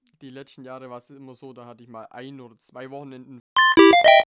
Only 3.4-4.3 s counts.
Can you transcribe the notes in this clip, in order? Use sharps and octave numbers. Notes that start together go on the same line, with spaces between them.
C6 A6
E4 G4
F5
D#5 E5 G5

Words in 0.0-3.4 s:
die letzten Jahre war es immer so, da hatte ich mal ein oder zwei Wochenenden